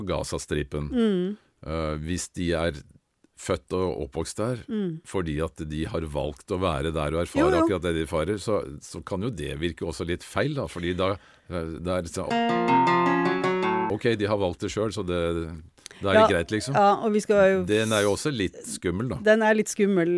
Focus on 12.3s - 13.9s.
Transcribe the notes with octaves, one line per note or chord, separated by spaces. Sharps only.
A#3
F3
C3
F3
C#4
F#3
F#3
A2